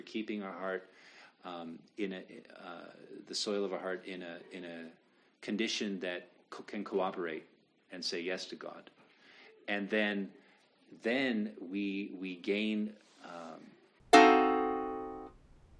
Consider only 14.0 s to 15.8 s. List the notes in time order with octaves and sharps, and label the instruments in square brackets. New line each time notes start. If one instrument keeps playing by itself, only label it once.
[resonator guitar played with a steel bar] C4 D#4 F#4 A4 F5